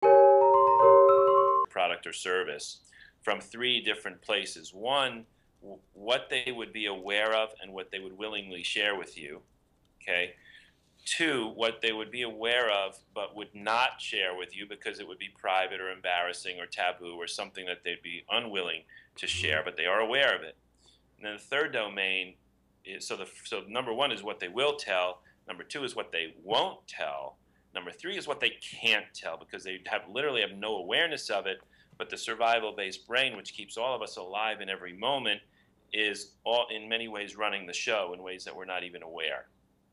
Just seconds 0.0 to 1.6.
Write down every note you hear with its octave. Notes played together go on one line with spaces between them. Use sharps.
G4 A#4 C#5 G#5
A#5
C6
A#5
G4 A#4 C#5 C6
E6
C#6
C6
C#6
C6